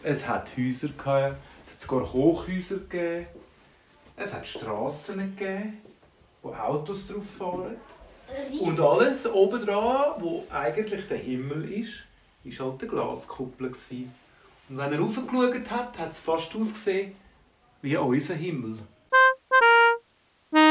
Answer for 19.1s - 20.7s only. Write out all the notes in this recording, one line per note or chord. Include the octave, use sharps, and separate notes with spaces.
C5
C5
A#4
D#4